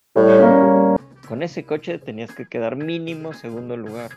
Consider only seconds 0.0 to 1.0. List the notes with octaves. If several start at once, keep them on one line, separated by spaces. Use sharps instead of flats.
A2 G3
A#3 C#4
G3